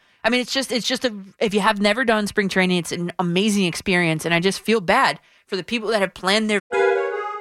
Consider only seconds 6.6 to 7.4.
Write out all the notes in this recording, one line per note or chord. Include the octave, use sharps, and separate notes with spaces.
G4 A#4 B4 F5 G#5 F#6
C#5
G#4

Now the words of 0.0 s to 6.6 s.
I mean, it's just it's just a if you have never done spring training, it's an amazing experience, and I just feel bad for the people that have planned their